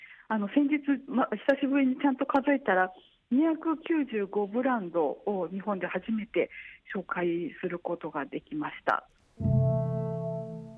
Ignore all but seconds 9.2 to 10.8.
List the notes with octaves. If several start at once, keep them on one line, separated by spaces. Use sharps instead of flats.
C3 E3 A3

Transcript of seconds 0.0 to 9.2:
あの先日、ま、久しぶりにちゃんと数えたら、295ブランドを日本で初めて 紹介することができました。